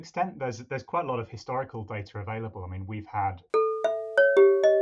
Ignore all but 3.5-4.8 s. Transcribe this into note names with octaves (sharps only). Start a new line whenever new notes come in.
A4
E5
C#5
G4
D#5